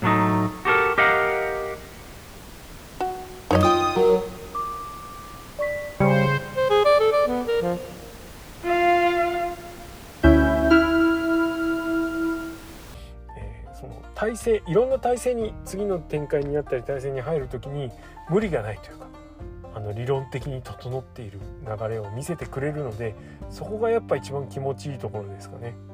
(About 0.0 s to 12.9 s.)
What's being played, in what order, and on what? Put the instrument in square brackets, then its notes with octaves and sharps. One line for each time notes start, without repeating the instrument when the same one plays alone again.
[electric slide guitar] A2 F#3 A3 D#4
F#4 G4 A4 A#4
G4 A#4 D#5 F5 F#5
[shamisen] F#4
[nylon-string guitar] F#2 F#3 [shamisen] D#4 C#5 D#5
[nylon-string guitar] F4 G5 [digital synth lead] D#6
[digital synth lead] F#3 [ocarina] A#4
[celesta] D6
D5 C#6 B6
[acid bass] C#3 [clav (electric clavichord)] G3 [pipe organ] C5 [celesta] C#7
[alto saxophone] C5
G#4
D5
A4
D5
B3
A#4
F3
[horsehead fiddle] F4 F5
[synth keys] D2 C#4 E4 E5 G6
E4 F6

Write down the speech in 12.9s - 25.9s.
えその体勢いろんな体勢に次の展開になったり体勢に入る時に無理がないというかあの理論的に整っている流れを見せてくれるのでそこがやっぱ一番気持ちいいところですかね、